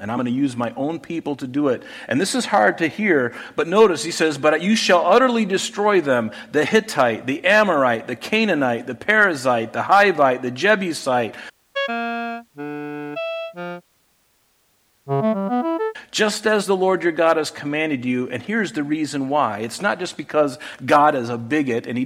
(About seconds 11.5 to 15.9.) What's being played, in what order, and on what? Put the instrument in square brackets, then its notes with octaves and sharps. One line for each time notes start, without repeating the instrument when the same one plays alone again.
[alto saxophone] C#5
A#3
D3
E5
F3
[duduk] C#3
A3
G3
B3
E4
A4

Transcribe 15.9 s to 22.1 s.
just as the Lord your God has commanded you. And here's the reason why it's not just because God is a bigot and he